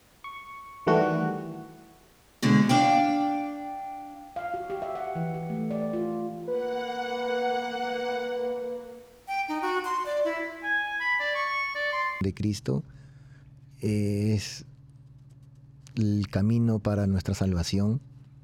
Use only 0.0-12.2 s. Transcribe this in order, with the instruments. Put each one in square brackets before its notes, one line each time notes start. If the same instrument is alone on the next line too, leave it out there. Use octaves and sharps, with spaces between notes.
[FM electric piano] C#6
D#3 E3 G3 A3 F#4
[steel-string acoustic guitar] B2 D3 G#3
D4 F5 G5
[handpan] F5
F#4
G4
E5
F#5
E3
G4
A3
D5
F4
[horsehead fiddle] A#3 [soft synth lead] B4 [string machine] F#5
[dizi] G5
D#4
F#4
C6
D5
E4
[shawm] G#5
B5
D5
C#6
D5
C6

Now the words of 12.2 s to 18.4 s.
de Cristo. Es el camino para nuestra salvación